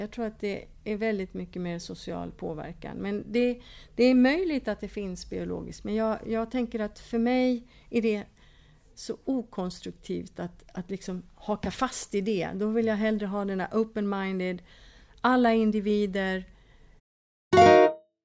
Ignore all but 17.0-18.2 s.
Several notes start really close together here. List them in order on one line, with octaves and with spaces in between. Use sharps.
F#4 F5 A#4 D#4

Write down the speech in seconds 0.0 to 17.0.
Jag tror att det är väldigt mycket mer social påverkan. Men det, det är möjligt att det finns biologiskt. Men jag, jag tänker att för mig är det så okonstruktivt att, att liksom haka fast i det. Då vill jag hellre ha den där open-minded, alla individer.